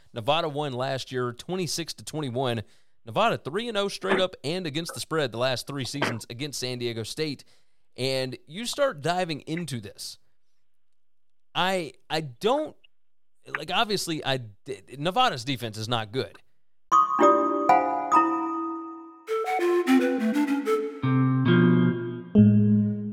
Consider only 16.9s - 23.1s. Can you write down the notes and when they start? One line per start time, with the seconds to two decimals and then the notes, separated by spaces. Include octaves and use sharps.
16.92 C6 C#6 D#6
17.19 D4 E4 F4 G4 D5 D#6
17.69 C5 F5 F#5 G#5 B5
18.12 E4 A#5 B5 D#6
19.28 A4
19.46 F#5
19.60 F4
19.87 C4
20.01 B4
20.19 A3
20.34 D4
20.47 C#4
20.65 A4
21.03 C3
21.46 B2 F3
22.35 A2 G#3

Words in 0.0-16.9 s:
Nevada won last year 26 to 21. Nevada 3 0 straight up and against the spread the last three seasons against San Diego State. And you start diving into this. I I don't like obviously I Nevada's defense is not good.